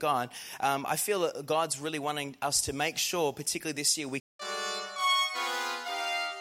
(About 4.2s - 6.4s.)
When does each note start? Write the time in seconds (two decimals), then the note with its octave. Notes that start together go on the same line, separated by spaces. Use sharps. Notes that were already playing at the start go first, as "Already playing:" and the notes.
4.41 G3 G#3 F#4 A4 D5
4.97 D#5 F#5 C#6
5.35 B3 C4 F4 G#4 B4
5.85 D#4 G4 F5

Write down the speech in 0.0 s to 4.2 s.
God, um, I feel that God's really wanting us to make sure, particularly this year, we